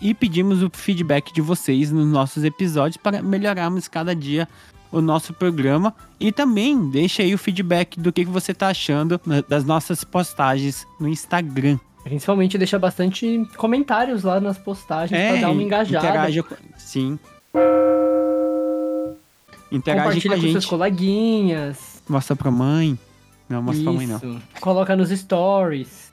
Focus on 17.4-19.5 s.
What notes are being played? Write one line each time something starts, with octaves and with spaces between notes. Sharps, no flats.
D#4 C5 F5 E6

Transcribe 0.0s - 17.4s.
E pedimos o feedback de vocês nos nossos episódios para melhorarmos cada dia o nosso programa e também deixa aí o feedback do que que você tá achando das nossas postagens no Instagram. Principalmente deixa bastante comentários lá nas postagens É, para dar uma engajada. Interage, com- sim,